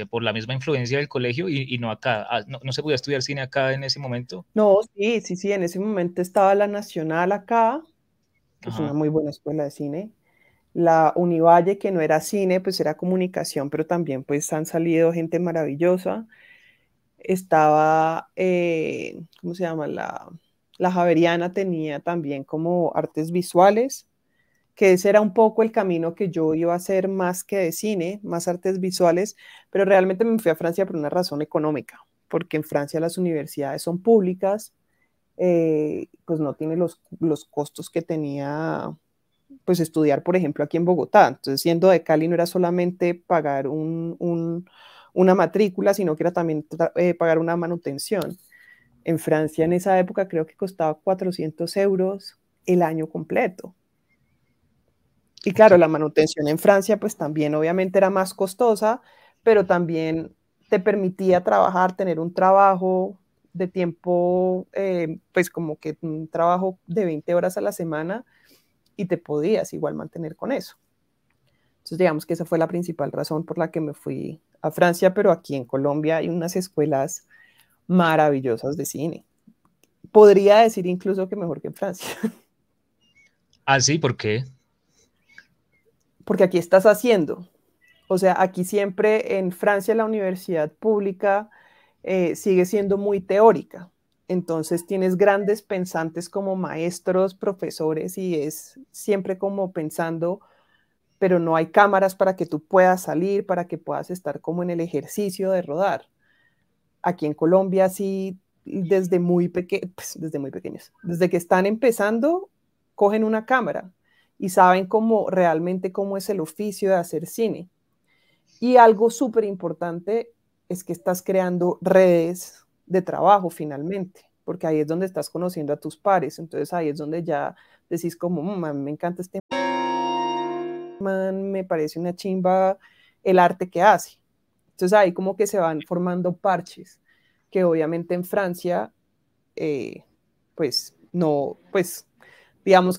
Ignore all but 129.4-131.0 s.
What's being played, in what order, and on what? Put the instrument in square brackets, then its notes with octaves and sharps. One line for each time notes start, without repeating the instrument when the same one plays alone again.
[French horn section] D#3 E4 F4 [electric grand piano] C4 C#5 [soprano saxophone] A#5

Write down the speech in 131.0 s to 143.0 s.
man, me parece una chimba el arte que hace. Entonces ahí como que se van formando parches, que obviamente en Francia, eh, pues no, pues digamos